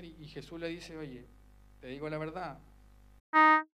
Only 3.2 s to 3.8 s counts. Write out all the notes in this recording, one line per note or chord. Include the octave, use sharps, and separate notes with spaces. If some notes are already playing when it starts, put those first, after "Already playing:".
D#4